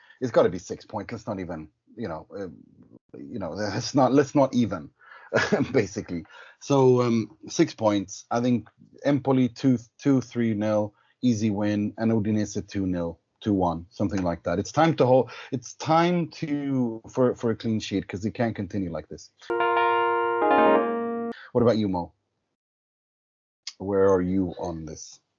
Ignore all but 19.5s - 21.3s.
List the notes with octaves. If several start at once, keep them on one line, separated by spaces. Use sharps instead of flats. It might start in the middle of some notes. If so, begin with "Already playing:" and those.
Already playing: F4 A#4
F4 A#4
F4 A#4
D#4 G#4
C#4 F4
A#3 D#4
G#3 C#4
A#3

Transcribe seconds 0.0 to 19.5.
it's got to be six points. Let's not even, you know, uh, you know, let's not let's not even. basically. So um, six points. I think Empoli two two three nil easy win, and Udinese two 0 two one something like that. It's time to hold. It's time to for for a clean sheet because it can't continue like this.